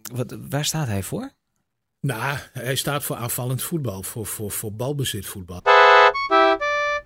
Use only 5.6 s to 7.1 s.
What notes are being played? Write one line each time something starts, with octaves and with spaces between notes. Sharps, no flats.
G#4 B4 C5 E5 F#5 A5
C#6
E4 G4 E5
D5